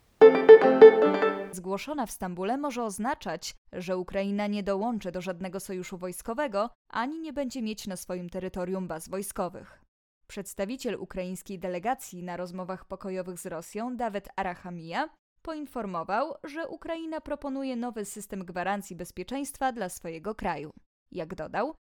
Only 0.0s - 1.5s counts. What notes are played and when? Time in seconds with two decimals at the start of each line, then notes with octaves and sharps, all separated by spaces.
0.21 F3 C4 A4
0.35 G4
0.49 A4
0.61 F3 A3 C4 G4
0.81 A4
1.02 G3 D4 A4
1.14 G4
1.22 A4